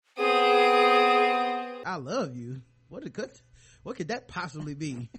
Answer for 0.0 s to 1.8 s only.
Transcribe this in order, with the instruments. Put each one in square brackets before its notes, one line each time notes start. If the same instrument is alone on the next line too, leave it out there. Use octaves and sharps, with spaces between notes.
[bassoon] B3 [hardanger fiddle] C4 D#6 [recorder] G#4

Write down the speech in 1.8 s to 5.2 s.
I love you." What could what could that possibly be?